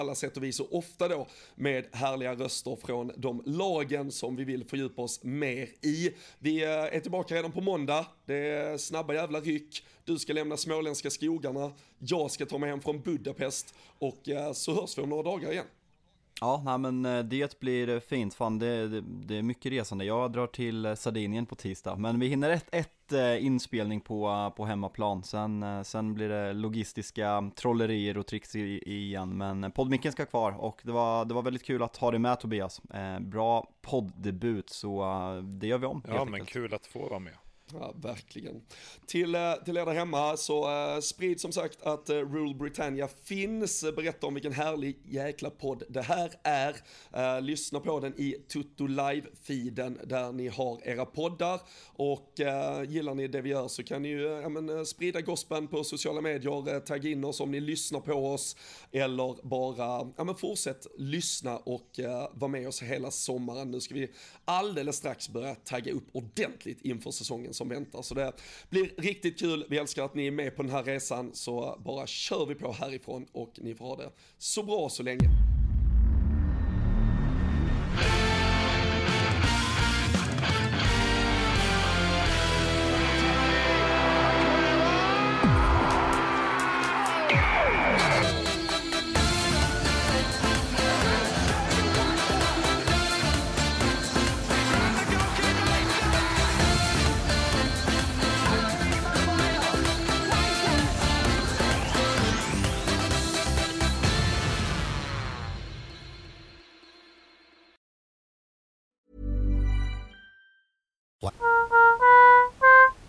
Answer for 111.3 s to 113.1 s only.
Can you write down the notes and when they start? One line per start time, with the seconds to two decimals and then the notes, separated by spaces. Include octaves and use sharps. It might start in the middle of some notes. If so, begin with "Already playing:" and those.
111.42 A#4
111.72 A#4
112.02 B4
112.63 C5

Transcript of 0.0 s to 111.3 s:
alla sätt och vis och ofta då med härliga röster från de lagen som vi vill fördjupa oss mer i. Vi eh, är tillbaka redan på måndag. Det är snabba jävla ryck. Du ska lämna småländska skogarna. Jag ska ta mig hem från Budapest och eh, så hörs vi om några dagar igen. Ja, nej, men eh, det blir eh, fint. Fan, det, det, det är mycket resande. Jag drar till eh, Sardinien på tisdag, men vi hinner ett, ett inspelning på, på hemmaplan. Sen, sen blir det logistiska trollerier och tricks igen. Men poddmicken ska kvar och det var, det var väldigt kul att ha dig med Tobias. Bra podddebut, så det gör vi om Ja men enkelt. kul att få vara med. Ja, verkligen. Till, eh, till er där hemma så eh, sprid som sagt att eh, Rule Britannia finns. Berätta om vilken härlig jäkla podd det här är. Lyssna på den i Tutto Live-feeden där ni har era poddar. Och gillar ni det vi gör så kan ni ju ja, men, sprida gospeln på sociala medier, tagga in oss om ni lyssnar på oss. Eller bara ja, men fortsätt lyssna och uh, vara med oss hela sommaren. Nu ska vi alldeles strax börja tagga upp ordentligt inför säsongen som väntar. Så det blir riktigt kul. Vi älskar att ni är med på den här resan. Så bara kör vi på härifrån och ni får ha det så bra så länge.